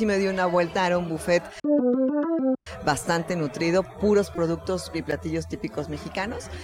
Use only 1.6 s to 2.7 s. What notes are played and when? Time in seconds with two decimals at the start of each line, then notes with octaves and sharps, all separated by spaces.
1.64 D4
1.78 B3
1.93 C4
2.08 D4
2.23 E4
2.39 C4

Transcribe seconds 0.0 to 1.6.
me dio una vuelta, era un buffet